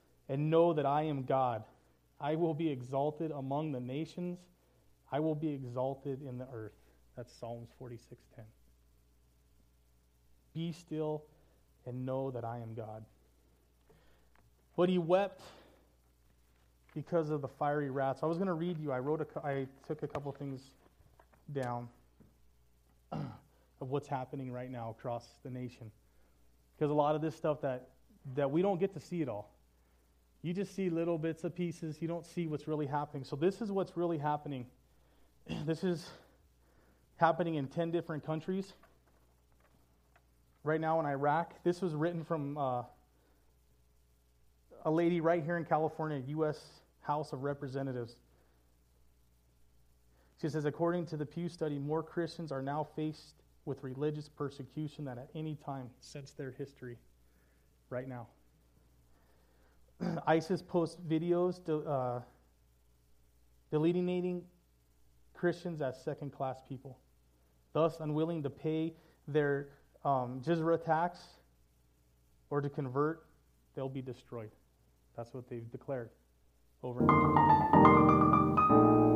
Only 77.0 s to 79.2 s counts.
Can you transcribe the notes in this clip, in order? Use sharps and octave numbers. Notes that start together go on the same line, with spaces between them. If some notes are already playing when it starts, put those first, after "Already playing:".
Already playing: G1 F2 D#3 A#3
C6
C6
A#5
A5
A5
F1 F2 D#3 G3 A#3 A#5
C6
D6
D6
D6
D6
D#6
A#1 A#2 A3 D#4